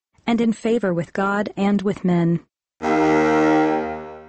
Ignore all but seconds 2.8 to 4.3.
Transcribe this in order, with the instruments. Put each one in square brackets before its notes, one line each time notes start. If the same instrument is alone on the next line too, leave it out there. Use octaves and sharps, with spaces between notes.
[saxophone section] D#2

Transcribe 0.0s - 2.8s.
and in favor with God and with men.